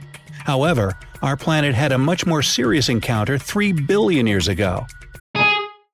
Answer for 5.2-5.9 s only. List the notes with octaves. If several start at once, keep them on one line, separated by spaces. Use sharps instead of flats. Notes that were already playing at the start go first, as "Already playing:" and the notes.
G#4